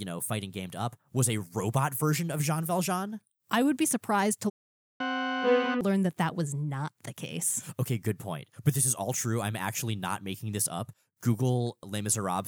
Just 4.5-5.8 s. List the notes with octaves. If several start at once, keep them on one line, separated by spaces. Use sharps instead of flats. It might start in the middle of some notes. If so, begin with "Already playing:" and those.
C4 F#5
B3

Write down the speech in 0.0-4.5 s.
know, fighting gamed up, was a robot version of Jean Valjean? I would be surprised to